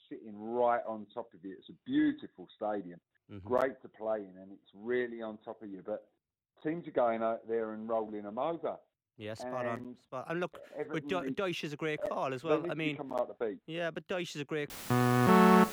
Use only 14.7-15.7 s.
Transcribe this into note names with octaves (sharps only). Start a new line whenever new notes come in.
B2
F#3 A3